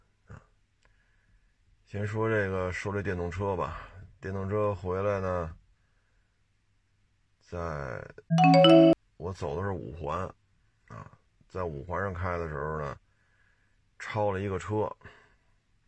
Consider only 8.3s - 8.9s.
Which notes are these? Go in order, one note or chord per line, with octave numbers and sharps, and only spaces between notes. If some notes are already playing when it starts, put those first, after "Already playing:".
Already playing: E3
F#5
C#4
C#5
E4
E5